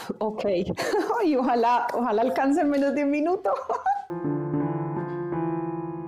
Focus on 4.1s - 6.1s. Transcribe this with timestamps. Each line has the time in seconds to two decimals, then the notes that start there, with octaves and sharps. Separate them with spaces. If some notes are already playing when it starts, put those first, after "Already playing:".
Already playing: E3 F3
4.24 D3
4.53 D3
4.60 E3
4.96 F3
5.32 E3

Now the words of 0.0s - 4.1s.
Ok. y ojalá, ojalá alcance en menos de un minuto.